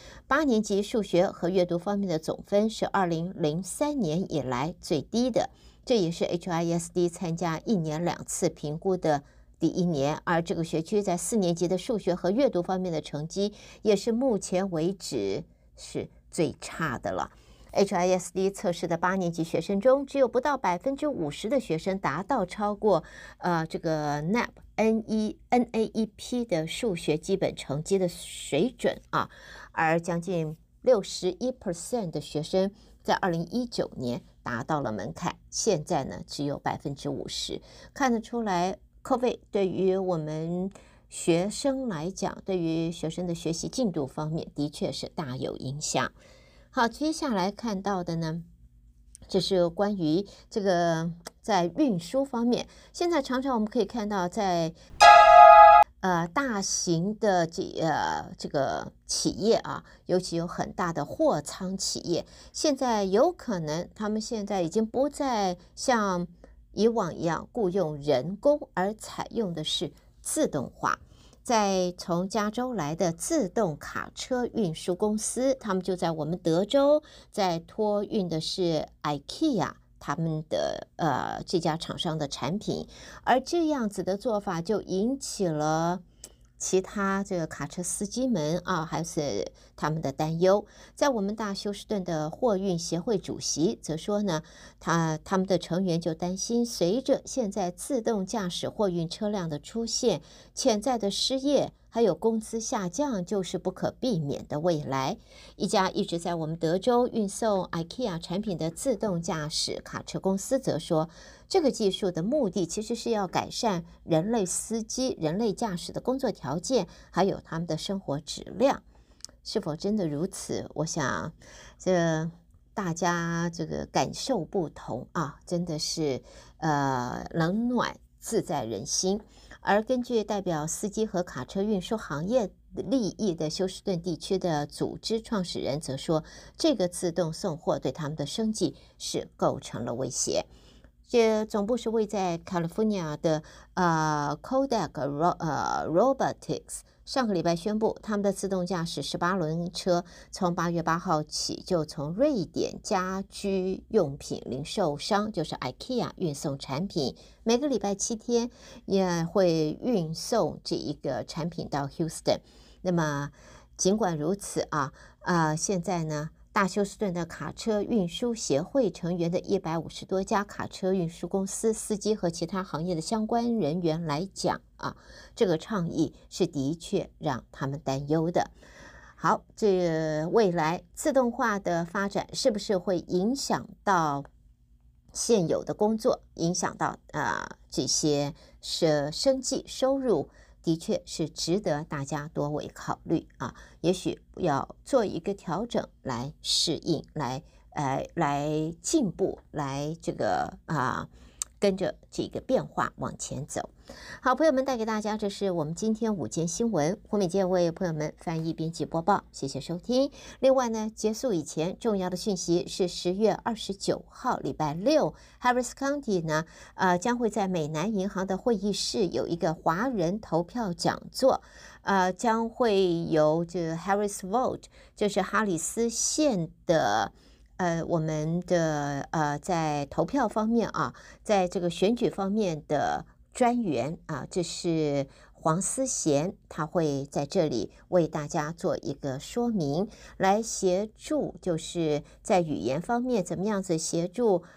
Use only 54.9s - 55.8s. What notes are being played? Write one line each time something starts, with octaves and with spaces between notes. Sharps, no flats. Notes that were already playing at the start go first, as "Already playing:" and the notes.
E5 F5 G#5 D#6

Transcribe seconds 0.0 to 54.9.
八年级数学和阅读方面的总分是二零零三年以来最低的，这也是 HISD 参加一年两次评估的 第一年，而这个学区在四年级的数学和阅读方面的成绩也是目前为止是最差的了。HISD 测试的八年级学生中，只有不到百分之五十的学生达到超过 呃这个 NAP N E NAEP 的数学基本成绩的水准啊，而将近六十一 percent 的学生 在二零一九年达到了门槛，现在呢只有百分之五十，看得出来。COVID 对于我们 学生来讲，对于学生的学习进度方面，的确是大有影响。好，接下来看到的呢，就是关于这个在运输方面，现在常常我们可以看到在，